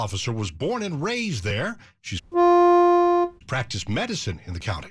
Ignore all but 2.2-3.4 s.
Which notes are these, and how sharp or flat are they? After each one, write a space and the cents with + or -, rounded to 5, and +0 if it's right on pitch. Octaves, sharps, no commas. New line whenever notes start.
F4 +5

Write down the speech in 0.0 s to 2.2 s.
officer was born and raised there. She's